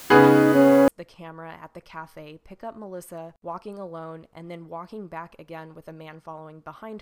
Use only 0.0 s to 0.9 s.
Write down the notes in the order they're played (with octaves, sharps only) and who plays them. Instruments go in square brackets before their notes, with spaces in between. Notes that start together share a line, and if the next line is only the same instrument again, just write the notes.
[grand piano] C#3 B3 G#4 B4 [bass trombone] D#4
[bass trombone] C#4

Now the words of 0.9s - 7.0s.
the camera at the cafe pick up Melissa walking alone and then walking back again with a man following behind